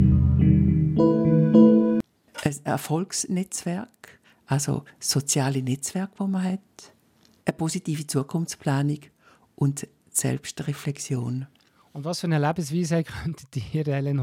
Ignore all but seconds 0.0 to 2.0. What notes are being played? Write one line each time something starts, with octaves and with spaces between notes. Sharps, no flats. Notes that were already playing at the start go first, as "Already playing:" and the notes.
Already playing: E2 C3 D#3 G3
E2
C3 D#3 G3
D#3
A3 E4 B4
D#3
A3 E4 B4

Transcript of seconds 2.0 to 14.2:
ein Erfolgsnetzwerk, also soziale Netzwerk, wo man hat, eine positive Zukunftsplanung und Selbstreflexion. Und was für eine Lebensweise könntet ihr, Ellen